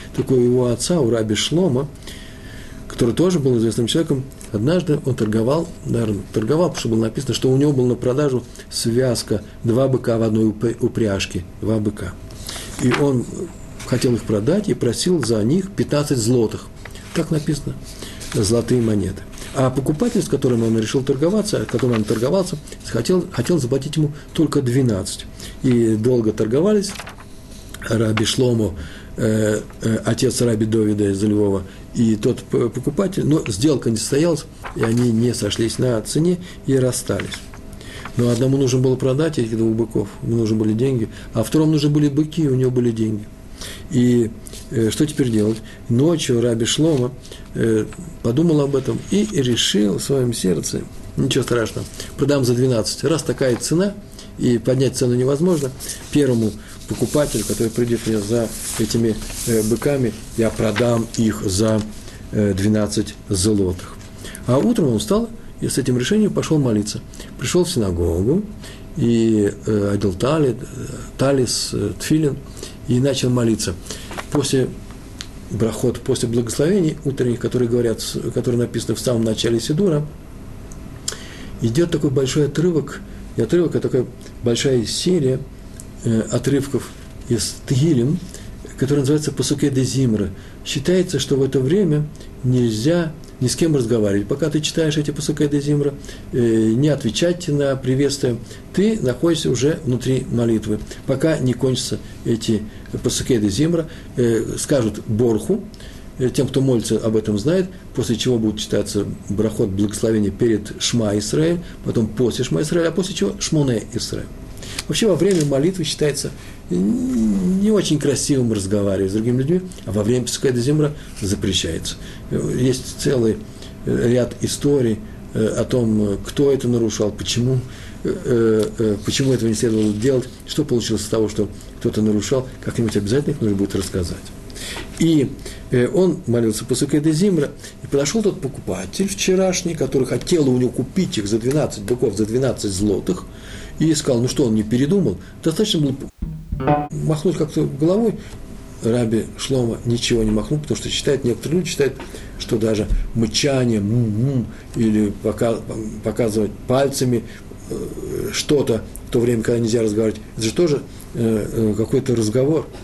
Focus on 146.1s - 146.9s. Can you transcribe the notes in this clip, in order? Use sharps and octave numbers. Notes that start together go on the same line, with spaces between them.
D#3
D3
C3
D3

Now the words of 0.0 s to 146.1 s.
Такой его отца, у Раби Шлома, который тоже был известным человеком, однажды он торговал, наверное, торговал, потому что было написано, что у него была на продажу связка, два быка в одной упряжке, два быка. И он хотел их продать и просил за них 15 злотых. Так написано, золотые монеты. А покупатель, с которым он решил торговаться, которым он торговался, хотел, хотел заплатить ему только 12. И долго торговались. Раби Шлому, э, э, отец Раби Довида из Львова, и тот покупатель, но сделка не состоялась, и они не сошлись на цене и расстались. Но одному нужно было продать этих двух быков, ему нужны были деньги, а второму нужны были быки, и у него были деньги. И э, что теперь делать? Ночью Раби Шлома э, подумал об этом и решил в своем сердце, ничего страшного, продам за 12. Раз такая цена, и поднять цену невозможно, первому покупателю, который придет мне за этими э, быками, я продам их за э, 12 золотых. А утром он встал и с этим решением пошел молиться. Пришел в синагогу и э, одел тали, талис, э, тфилин и начал молиться. После брахот, после благословений утренних, которые говорят, которые написаны в самом начале Сидура, идет такой большой отрывок, и отрывок– это такая большая серия э, отрывков из Тгилем, который называется «Пасуке де Зимра». Считается, что в это время нельзя ни с кем разговаривать. Пока ты читаешь эти пасуке де Зимра, э, не отвечать на приветствие, ты находишься уже внутри молитвы. Пока не кончатся эти пасуке де Зимра, э, скажут Борху, э, тем, кто молится, об этом знает, после чего будет читаться брахот благословения перед Шма Исраэль, потом после Шма Исраэль, а после чего Шмоне Исраэль. Вообще во время молитвы считается не очень красивым разговаривать с другими людьми, а во время Песука до Земра запрещается. Есть целый ряд историй э, о том, кто это нарушал, почему, э, э, почему этого не следовало делать, что получилось из того, что кто-то нарушал, как-нибудь обязательно их нужно будет рассказать. И он молился по де Зимра, и подошел тот покупатель вчерашний, который хотел у него купить их за 12 быков, за 12 злотых, и сказал, ну что, он не передумал, достаточно было